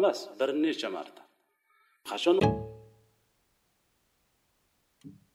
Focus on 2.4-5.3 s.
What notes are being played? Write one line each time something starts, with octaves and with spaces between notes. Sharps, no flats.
D2 A2 G#5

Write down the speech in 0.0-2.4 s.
emas bir necha marta. Qachon